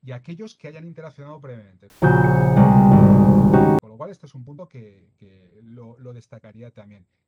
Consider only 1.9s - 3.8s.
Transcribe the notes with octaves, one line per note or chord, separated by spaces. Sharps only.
A#1 C#3 F#4 G6
C#7
C2 B2 G3 G#3
G#1
C#4 D#4 F#4 G4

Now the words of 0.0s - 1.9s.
Y aquellos que hayan interaccionado previamente.